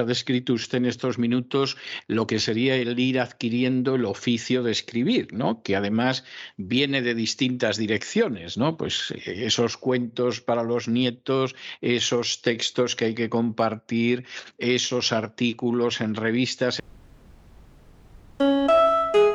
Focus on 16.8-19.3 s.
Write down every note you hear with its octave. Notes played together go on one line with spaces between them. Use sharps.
C#4
E5
G#4